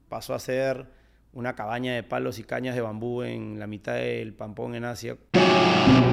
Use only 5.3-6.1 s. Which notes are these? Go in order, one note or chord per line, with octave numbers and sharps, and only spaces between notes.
G#2 C3 F3 F#3 F#4 C#5 G#5
B2 B3 C4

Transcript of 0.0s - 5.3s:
pasó a ser una cabaña de palos y cañas de bambú en la mitad del Pampón en Asia,